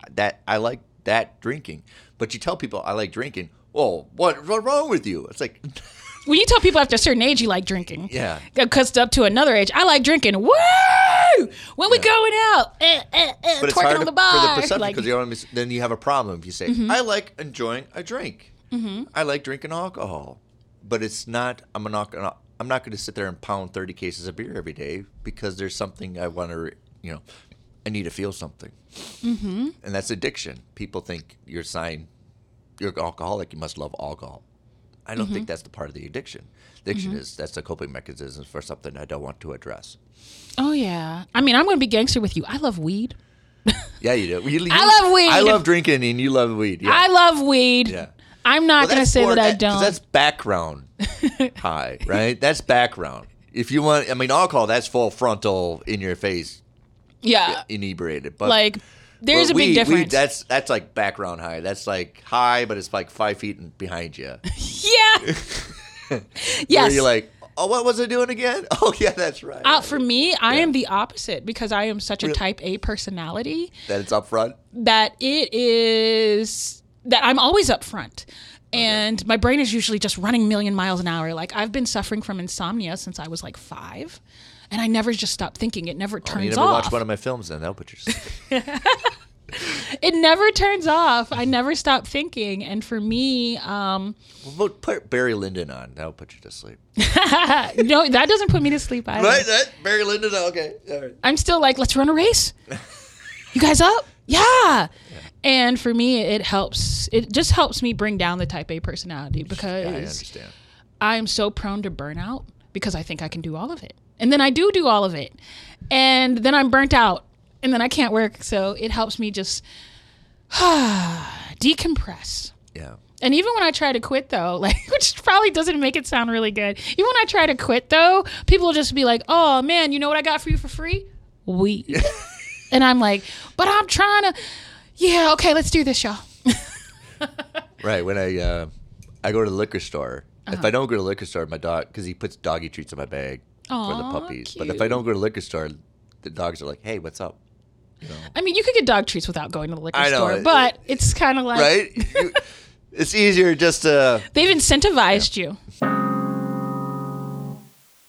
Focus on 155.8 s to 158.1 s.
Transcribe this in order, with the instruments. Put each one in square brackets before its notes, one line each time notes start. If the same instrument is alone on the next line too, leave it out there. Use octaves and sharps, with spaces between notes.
[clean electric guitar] C#2 A2 C#3 F#3 G#3 C4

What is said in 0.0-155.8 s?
That I like that drinking. But you tell people I like drinking. Oh, what what's wrong with you? It's like, when you tell people after a certain age you like drinking Yeah. because up to another age i like drinking woo when we going out eh, eh, eh, but it's twerking hard on the bar for the perception like, Mm-hmm. because you then you have a problem if you say I like enjoying a drink. I like drinking alcohol, but it's not. I'm not. I'm not going to sit there and pound 30 cases of beer every day because there's something I want to. You know, I need to feel something, mm-hmm. and that's addiction. People think you're a sign you're an alcoholic. You must love alcohol. I don't Mm-hmm. think that's the part of the addiction. Addiction is that's a coping mechanism for something I don't want to address. oh yeah i mean i'm gonna be gangster with you i love weed Yeah, you do. You- you- I love weed. I love drinking, and you love weed. Yeah. i love weed Yeah. i'm not Well, gonna say more- that I don't That's background high, right? That's background. If you want, I mean, alcohol, that's full frontal in your face, yeah inebriated. But like there's but a big difference weed, that's that's like background high. That's like high, but it's like five feet in- behind you. yeah Yes. Where you're like, oh, what was I doing again? Oh, yeah, that's right. uh, for me i am the opposite because i am such a type a personality that it's up front. that it is that i'm always up front and my brain is usually just running million miles an hour like i've been suffering from insomnia since i was like five and i never just stop thinking it never turns Oh, you never off watched one of my films, then that'll put you. to sleep. it never turns off i never stop thinking and for me um well, put Barry Lyndon on. That'll put you to sleep. no that doesn't put me to sleep either Right? That Barry Lyndon. Okay. All right. I'm still like, let's run a race. you guys up? Yeah. And for me, it helps. It just helps me bring down the type A personality Yeah, I understand. I am so prone to burnout because I think I can do all of it. And then I do do all of it. And then I'm burnt out and then I can't work. So it helps me just decompress. Yeah. And even when I try to quit, though, like which probably doesn't make it sound really good. Even when I try to quit, though, people will just be like, "Oh man, you know what I got for you for free? Weed." and I'm like, "But I'm trying to." Yeah, okay, let's do this, y'all. Right when I uh, I go to the liquor store. If I don't go to the liquor store, my dog because he puts doggy treats in my bag for the puppies. But if I don't go to the liquor store, the dogs are like, "Hey, what's up?" I mean, you could get dog treats without going to the liquor know, store, it- but it's kind of like, Right? It's easier just to. They've incentivized you.